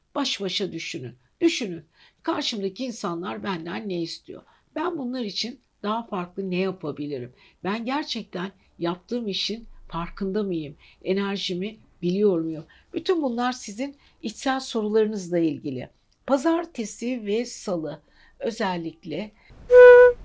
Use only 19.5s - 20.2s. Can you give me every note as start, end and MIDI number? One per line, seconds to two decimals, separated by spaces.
19.71 20.07 71